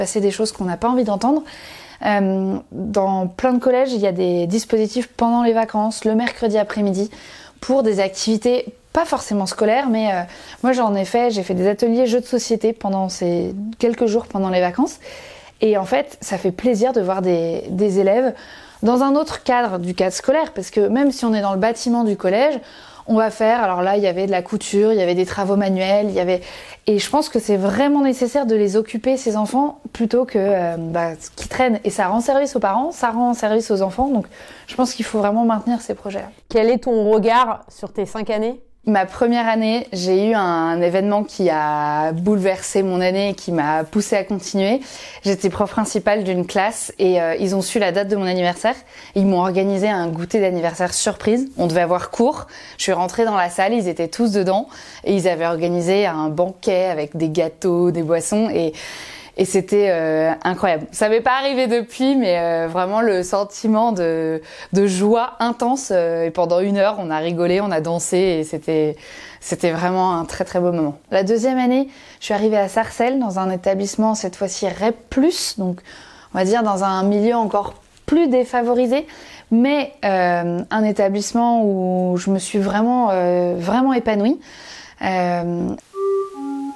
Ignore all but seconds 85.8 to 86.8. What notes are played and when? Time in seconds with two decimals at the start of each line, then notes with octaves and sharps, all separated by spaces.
85.95 G4
86.36 C#4